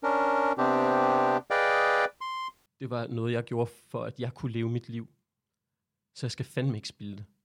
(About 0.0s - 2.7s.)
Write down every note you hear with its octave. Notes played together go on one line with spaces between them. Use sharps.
C#4 D4 A#4
C3 B3 C4 D4 G4
G#4 B4 D5 D#5 F5 G5
C6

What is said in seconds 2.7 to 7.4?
Det var noget, jeg gjorde for, at jeg kunne leve mit liv. Så jeg skal fandme ikke spille det.